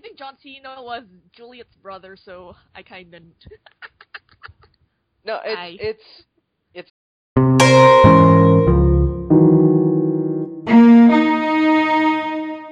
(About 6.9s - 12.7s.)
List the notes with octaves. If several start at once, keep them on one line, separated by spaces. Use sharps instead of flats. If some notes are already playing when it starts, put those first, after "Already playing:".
C3
A#4 C5
G#2 E3 C#4
C#2 F3
D#3 E3 F#3
A#3
D#4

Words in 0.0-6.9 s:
think John Cena was Juliet's brother, so I kind of. no, it's I- it's it's